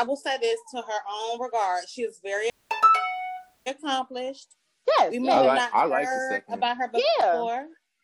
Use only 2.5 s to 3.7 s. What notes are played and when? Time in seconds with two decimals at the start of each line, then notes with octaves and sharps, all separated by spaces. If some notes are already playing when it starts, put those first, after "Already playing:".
2.71 A5
2.83 E6
2.94 F#5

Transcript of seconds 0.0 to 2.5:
will say this to her own regard. She is very